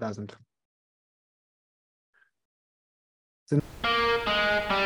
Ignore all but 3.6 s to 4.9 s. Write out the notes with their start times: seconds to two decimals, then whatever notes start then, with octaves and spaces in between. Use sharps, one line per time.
3.84 A#3
4.27 G#3
4.70 G3